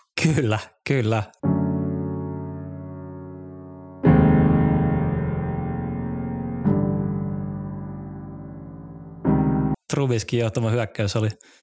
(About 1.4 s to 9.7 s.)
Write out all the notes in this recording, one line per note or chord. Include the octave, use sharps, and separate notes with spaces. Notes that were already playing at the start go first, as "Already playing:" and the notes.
F#2 D3 F#3 A3 C#4
F1 D#2 D#3 G#3 C4
A1 G2 D3
C#2 C3 D#3 G3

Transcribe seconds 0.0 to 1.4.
kyllä, kyllä.